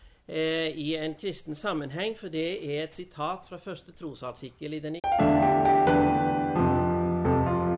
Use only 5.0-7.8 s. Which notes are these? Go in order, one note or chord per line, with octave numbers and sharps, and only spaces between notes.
G5
F5
E2 D3 A3 D4 E5
G4
G4
E2 D3 A3 D4 B4
F2 C3 F3
F2 C3 F3 A4
F4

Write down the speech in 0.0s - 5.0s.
eh, i en kristen sammenheng, for det er et sitat fra første trosartikkel i den